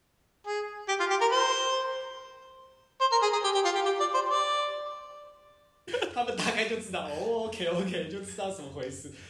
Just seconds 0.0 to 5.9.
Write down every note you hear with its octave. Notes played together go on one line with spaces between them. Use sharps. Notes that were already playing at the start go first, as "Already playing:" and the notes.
G#4
G4
F4
G4
A#4
C5
C5
A#4
G#4
G#4
G4
G4
F4
G4
G4
D5
C5
D5